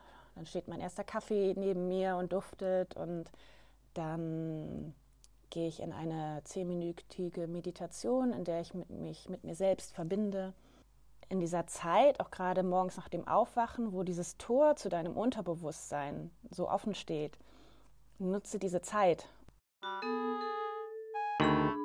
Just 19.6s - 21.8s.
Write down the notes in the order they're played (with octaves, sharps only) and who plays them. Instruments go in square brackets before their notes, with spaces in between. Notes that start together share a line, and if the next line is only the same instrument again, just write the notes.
[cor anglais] G3 [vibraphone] F#4
[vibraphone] B3 A4 [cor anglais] G#4
[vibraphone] A4
[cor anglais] G#5
[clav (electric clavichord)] D2 D#3 [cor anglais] A3 [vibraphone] D4 G#4 B5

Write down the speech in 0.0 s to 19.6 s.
dann steht mein erster Kaffee neben mir und duftet. Und dann gehe ich in eine zehnminütige Meditation, in der ich mich mit mir selbst verbinde in dieser Zeit, auch gerade morgens nach dem Aufwachen, wo dieses Tor zu deinem Unterbewusstsein so offen steht, Nutze diese Zeit.